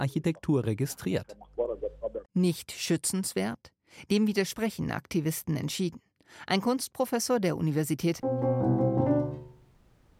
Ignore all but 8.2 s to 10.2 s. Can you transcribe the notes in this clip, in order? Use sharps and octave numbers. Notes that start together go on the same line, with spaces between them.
B2 C4
B2 C4
C2 B3
B2 C4
D2 C4
D4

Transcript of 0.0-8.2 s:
Architektur registriert. Nicht schützenswert? Dem widersprechen Aktivisten entschieden. Ein Kunstprofessor der Universität